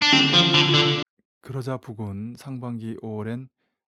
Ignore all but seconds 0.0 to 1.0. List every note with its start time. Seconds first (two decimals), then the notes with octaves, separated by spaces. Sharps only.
0.02 D4
0.12 D3 C4
0.33 F3
0.40 F4
0.54 D3
0.67 F4
0.74 D3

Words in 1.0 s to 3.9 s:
그러자 북은 상반기 5월엔